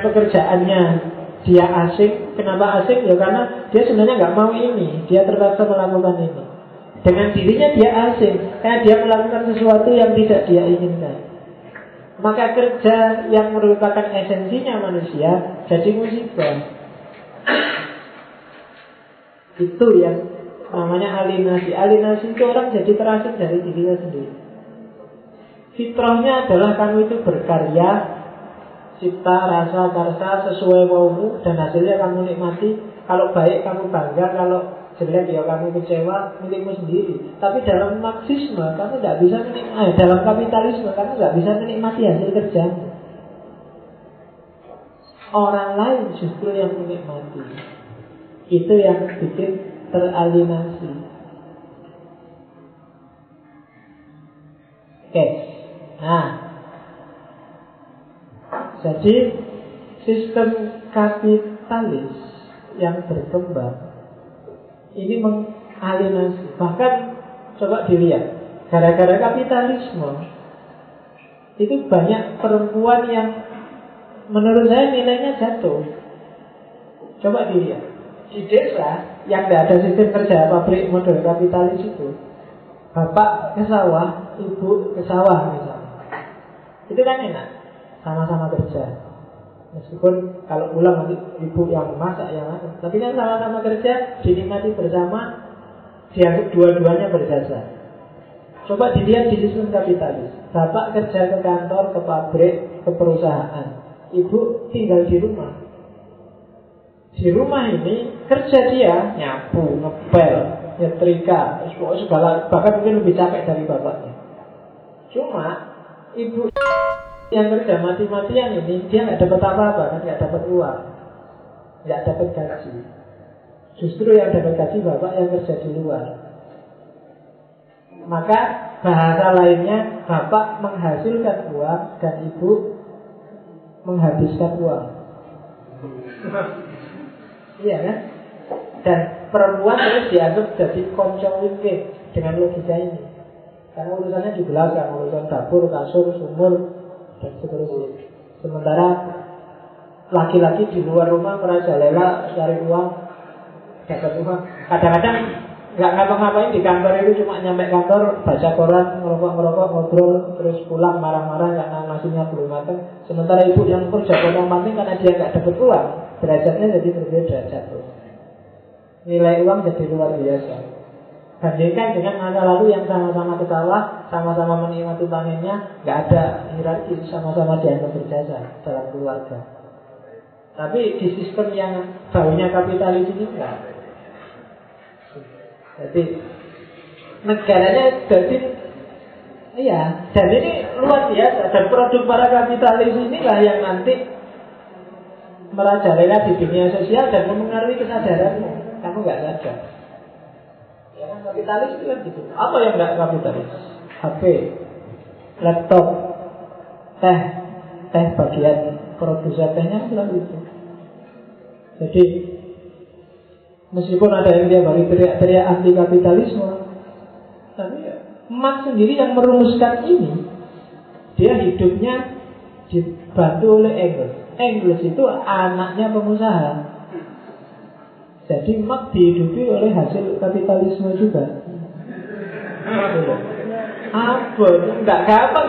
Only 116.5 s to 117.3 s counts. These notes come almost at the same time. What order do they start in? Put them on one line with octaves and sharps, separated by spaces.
C#5 F6 C6 E5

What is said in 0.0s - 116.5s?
pekerjaannya dia asing. Kenapa asing? Ya karena dia sebenarnya nggak mau ini. Dia terpaksa melakukan ini. Dengan dirinya dia asing. Karena dia melakukan sesuatu yang tidak dia inginkan. Maka kerja yang merupakan esensinya manusia jadi musibah. Itu yang namanya alinasi. Alinasi itu orang jadi terasing dari dirinya sendiri. Fitrahnya adalah kamu itu berkarya cipta, rasa, karsa sesuai maumu dan hasilnya kamu nikmati. Kalau baik kamu bangga, kalau jelek ya kamu kecewa milikmu sendiri. Tapi dalam marxisme kamu tidak bisa menikmati, eh, dalam kapitalisme kamu nggak bisa menikmati hasil kerjamu. Orang lain justru yang menikmati. Itu yang bikin teralinasi. Oke, nah jadi sistem kapitalis yang berkembang ini mengalienasi. Bahkan coba dilihat, gara-gara kapitalisme itu banyak perempuan yang menurut saya nilainya jatuh. Coba dilihat di desa yang tidak ada sistem kerja pabrik model kapitalis itu, bapak ke sawah, ibu ke sawah misalnya, itu kan enak sama-sama kerja. Meskipun kalau pulang nanti ibu yang masak yang masak, tapi kan sama-sama kerja dinikmati bersama, dianggap dua-duanya berjasa. Coba dilihat di sistem kapitalis. Bapak kerja ke kantor, ke pabrik, ke perusahaan. Ibu tinggal di rumah. Di rumah ini kerja dia nyapu, ngepel, nyetrika, segala bahkan mungkin lebih capek dari bapaknya. Cuma ibu